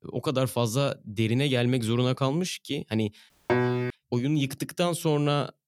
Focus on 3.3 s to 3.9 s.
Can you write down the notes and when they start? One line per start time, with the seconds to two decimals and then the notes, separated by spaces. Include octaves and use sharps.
3.50 B2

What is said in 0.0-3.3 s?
O kadar fazla derine gelmek zorunda kalmış ki hani